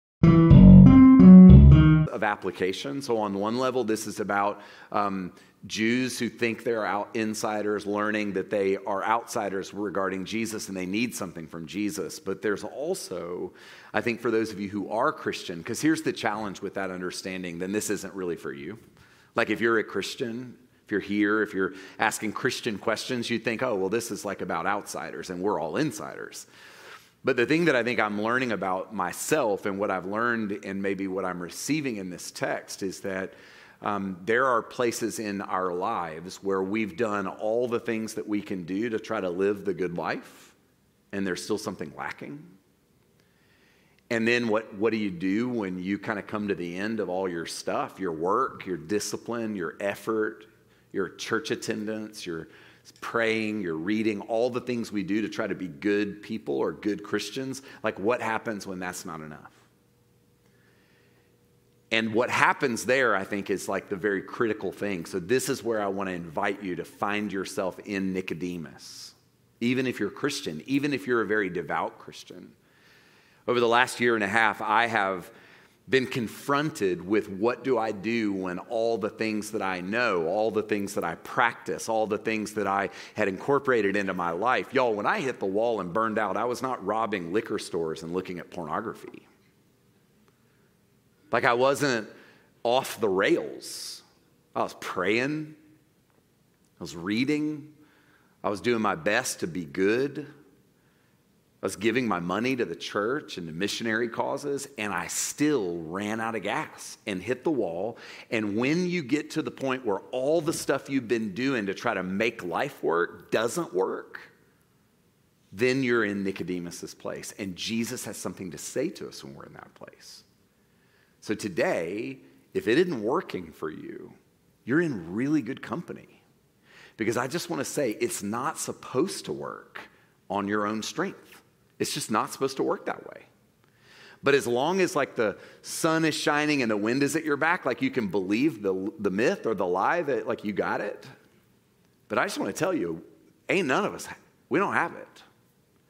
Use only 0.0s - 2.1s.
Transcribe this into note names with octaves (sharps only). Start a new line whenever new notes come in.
E3
F#1
C4
F#3
C#2
D#3